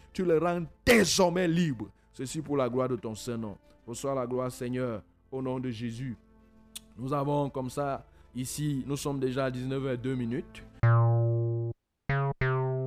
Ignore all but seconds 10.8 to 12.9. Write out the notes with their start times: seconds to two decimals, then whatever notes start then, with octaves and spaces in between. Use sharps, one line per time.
10.83 A#2
12.09 C#3
12.41 C3